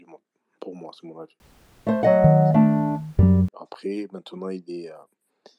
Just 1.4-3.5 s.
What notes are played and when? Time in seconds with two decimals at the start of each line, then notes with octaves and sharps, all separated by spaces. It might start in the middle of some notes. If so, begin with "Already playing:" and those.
1.87 A3 C5
2.03 F#3 D#5 F#5
2.24 D#3
2.54 A3 D4
3.19 F#2 F#3 G3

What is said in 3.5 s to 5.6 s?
Après, maintenant, il est, euh,